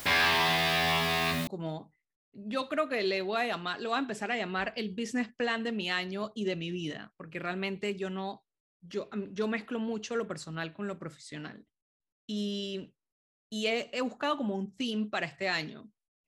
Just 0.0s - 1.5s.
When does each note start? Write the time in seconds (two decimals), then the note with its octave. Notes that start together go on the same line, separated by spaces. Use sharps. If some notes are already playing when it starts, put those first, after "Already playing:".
0.06 E2